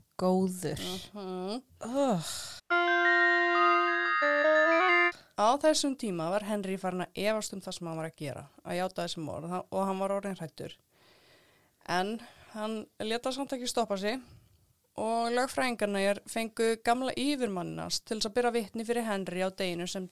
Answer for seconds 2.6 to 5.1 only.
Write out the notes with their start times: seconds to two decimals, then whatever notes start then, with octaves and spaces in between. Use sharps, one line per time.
2.70 F4 F6
2.88 G6
3.05 A#6
3.21 A#6
3.38 A#6
3.55 D#6
3.71 C7
3.88 G#6
4.05 D#6
4.22 D4 A6
4.38 A6
4.44 D#4
4.55 A6
4.67 E4 D7
4.80 F#4
4.89 F4 C7